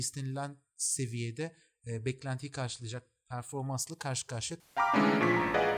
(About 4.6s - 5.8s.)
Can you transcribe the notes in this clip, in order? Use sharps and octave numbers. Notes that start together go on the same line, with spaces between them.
F5 G5 A#5 B5 D6 F6
D3 E3 G#3 A3 C#4 D4
A#2 F3 C#6 B6
A1 A#5
G#4 B4 D5 D#5 F5 F#5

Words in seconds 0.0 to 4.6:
istenilen seviyede e, beklentiyi karşılayacak performansla karşı karşıya